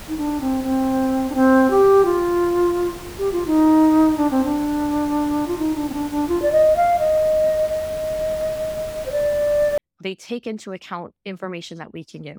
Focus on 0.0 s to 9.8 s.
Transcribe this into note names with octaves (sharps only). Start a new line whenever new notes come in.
D#4
D4
C4
C4
D4
C4
G4
F4
G4
F4
D#4
D4
C4
D4
F4
D#4
D4
C4
D4
D4
F4
D5
D#5
F5
D#5
D#5
C5
D5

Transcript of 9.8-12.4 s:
they take into account information that we can get.